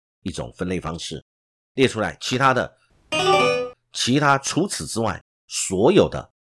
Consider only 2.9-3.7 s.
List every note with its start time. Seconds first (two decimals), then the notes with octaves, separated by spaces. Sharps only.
3.12 D#4
3.19 F#4
3.26 G4
3.33 D4
3.40 B3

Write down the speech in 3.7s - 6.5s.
其他除此之外，所有的